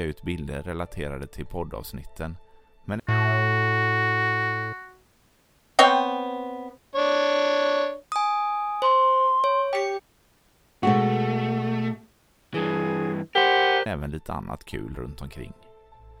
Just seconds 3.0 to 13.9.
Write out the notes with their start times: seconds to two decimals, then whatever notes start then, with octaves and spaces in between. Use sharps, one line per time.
3.08 A2 F#4
5.79 B3 C4 C#5 G5
6.95 D4 C#5
8.12 G#5 D#6
8.82 C5 C6
9.44 C#5
9.73 G4 G5 C#7
10.83 B2 G#3 A3 F#4
12.54 G2 E3 G#4
13.35 G4 A#4 C5 F#5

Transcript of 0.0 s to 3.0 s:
jag ut bilder relaterade till poddavsnitten men